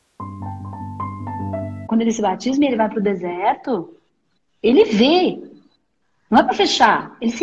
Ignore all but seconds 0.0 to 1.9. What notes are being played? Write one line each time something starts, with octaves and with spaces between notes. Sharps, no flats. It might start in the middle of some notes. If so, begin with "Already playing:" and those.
G2 C6
G1 A5
G5
G2 C6
A5
G1
G2 C6
G1
A5
G2
E5
G1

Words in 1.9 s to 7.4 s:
quando ele se batisma e ele vai para o deserto, ele vê. Não é para fechar, ele se